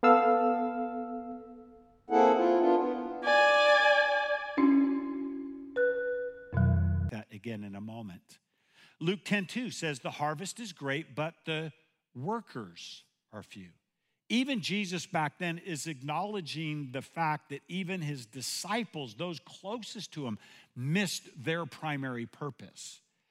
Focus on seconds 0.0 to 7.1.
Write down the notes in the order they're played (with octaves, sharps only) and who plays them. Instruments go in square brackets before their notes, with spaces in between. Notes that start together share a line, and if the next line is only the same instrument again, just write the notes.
[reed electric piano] B3 A4 F5 E6
[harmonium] A#3 C4 E4 G#4 A4 F#5
E4 F4
B3 D4 F4
B3
[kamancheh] D5 G#5
[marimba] C#4 D4 E4 F#4
B4 F#6
F2 B2 D#3 F#3